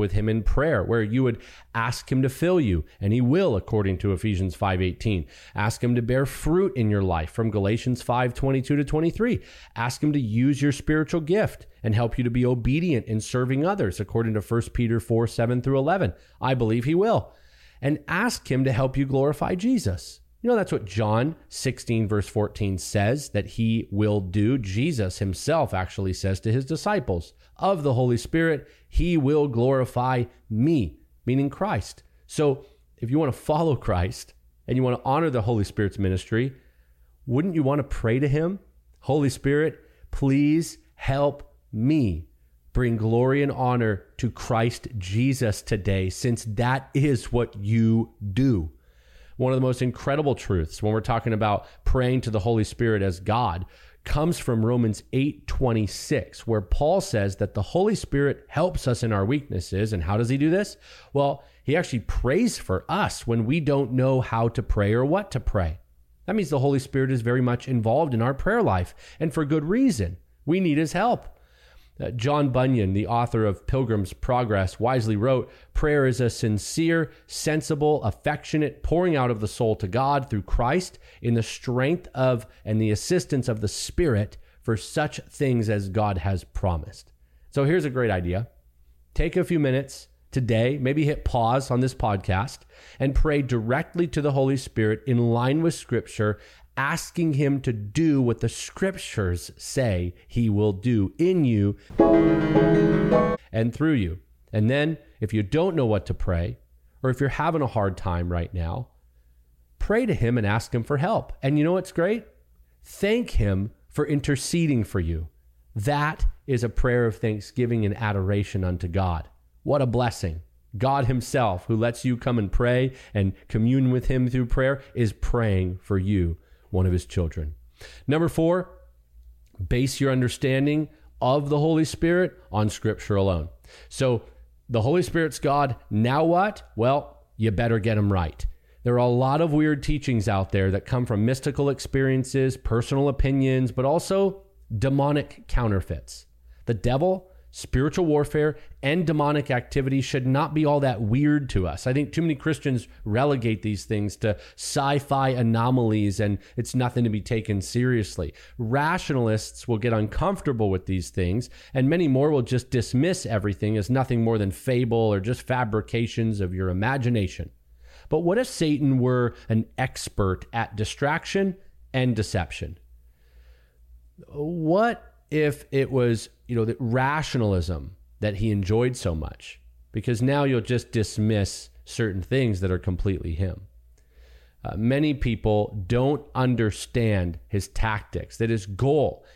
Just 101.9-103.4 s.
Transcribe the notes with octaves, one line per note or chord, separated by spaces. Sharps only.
G#3 E4 G#4 C#5 G#5
D#3
C#3
D#3
E3 E4 G#4 C#5 G#5
G#3
F#3
A3 B4 D#5 G#5 C#6